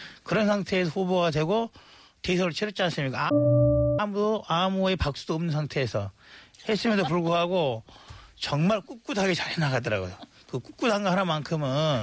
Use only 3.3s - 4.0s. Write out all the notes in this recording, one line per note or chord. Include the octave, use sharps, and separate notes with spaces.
B2 D4 D5
B2
C#2
B2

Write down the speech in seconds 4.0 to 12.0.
아무, 아무의 박수도 없는 상태에서 했음에도 불구하고 정말 꿋꿋하게 잘 나가더라고요. 그 꿋꿋한 거 하나만큼은,